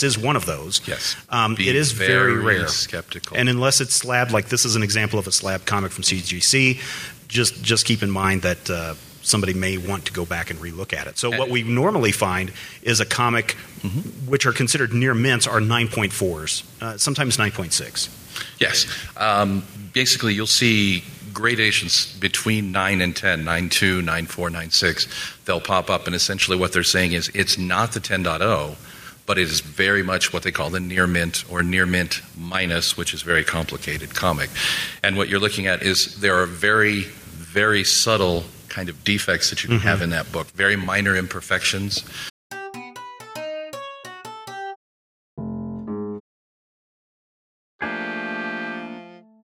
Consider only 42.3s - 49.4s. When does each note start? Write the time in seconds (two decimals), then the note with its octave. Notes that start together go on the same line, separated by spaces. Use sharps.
42.51 G4
42.74 B3
42.96 B4
43.20 A4
43.35 D#4
43.73 C#5
44.05 F#4
44.25 A4
44.47 G4
45.38 F1
45.87 G#2
47.82 F3 A3 A#3 D4 G4 G#4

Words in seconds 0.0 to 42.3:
is one of those, Yes. um, it is very, very rare. skeptical. And unless it's slabbed, like this is an example of a slab comic from CGC, just just keep in mind that uh, somebody may want to go back and relook at it. So what we normally find is a comic, which are considered near mints, are 9.4s, uh, sometimes 9.6. Yes. Um, basically, you'll see gradations between 9 and 10, 9.2, 9.4, 9.6. They'll pop up, and essentially what they're saying is it's not the 10.0, but it is very much what they call the near mint or near mint minus, which is very complicated comic. And what you're looking at is there are very, very subtle kind of defects that you can have in that book, very minor imperfections.